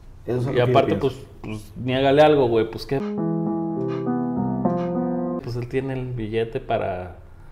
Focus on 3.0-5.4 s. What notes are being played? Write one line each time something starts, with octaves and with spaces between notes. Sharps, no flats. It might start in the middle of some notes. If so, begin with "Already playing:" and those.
Already playing: G#3
E3
E3
C3
B3
C2
F3
B3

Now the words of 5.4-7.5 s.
Pues él tiene el billete para